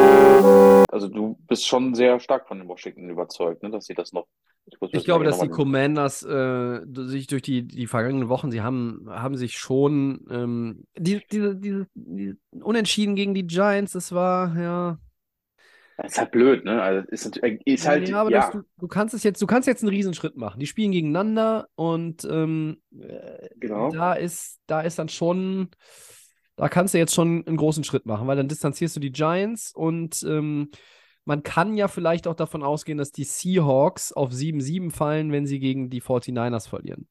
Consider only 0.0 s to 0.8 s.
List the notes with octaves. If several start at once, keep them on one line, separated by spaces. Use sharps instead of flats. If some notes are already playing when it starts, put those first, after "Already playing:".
Already playing: C#2 C#3 G3 C#4 G4
G3 C#4 G4 B4